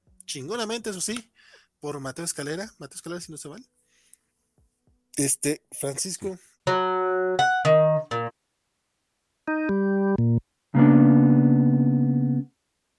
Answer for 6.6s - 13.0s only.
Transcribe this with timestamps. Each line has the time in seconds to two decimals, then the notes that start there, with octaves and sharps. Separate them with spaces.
6.67 F#3
7.39 F#5
7.65 D#3
8.11 A#2
9.48 D#4
9.69 G3
10.18 A#2
10.75 C#3 A#3 B3 D4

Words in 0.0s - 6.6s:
chingonamente, eso sí, por Mateo Escalera. Mateo Escalera, si no se vale. Este, Francisco,